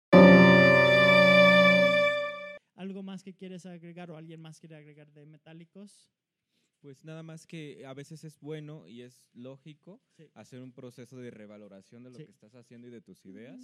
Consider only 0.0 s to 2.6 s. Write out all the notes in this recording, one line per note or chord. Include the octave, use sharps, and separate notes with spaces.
F#2 C3 F3 D5